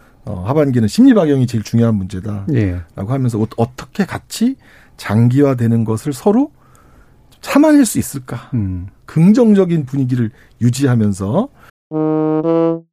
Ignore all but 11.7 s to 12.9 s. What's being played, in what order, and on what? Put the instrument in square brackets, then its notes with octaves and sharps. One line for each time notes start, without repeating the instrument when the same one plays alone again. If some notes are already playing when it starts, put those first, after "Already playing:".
[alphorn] D#3
E3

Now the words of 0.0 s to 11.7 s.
어, 하반기는 심리 박영이 제일 중요한 문제다라고 예. 하면서 어떻게 같이 장기화되는 것을 서로 참아낼 수 있을까? 음. 긍정적인 분위기를 유지하면서